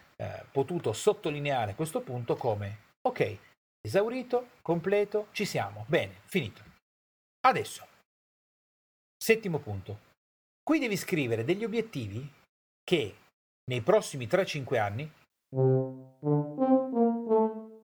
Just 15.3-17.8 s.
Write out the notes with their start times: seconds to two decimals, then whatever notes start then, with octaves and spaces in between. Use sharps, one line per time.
15.53 C3
16.23 D3
16.58 C4
16.93 A#3
17.28 A3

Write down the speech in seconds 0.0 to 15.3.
eh, potuto sottolineare questo punto come ok, esaurito, completo, ci siamo, bene, finito. Adesso, settimo punto. Qui devi scrivere degli obiettivi che nei prossimi 3-5 anni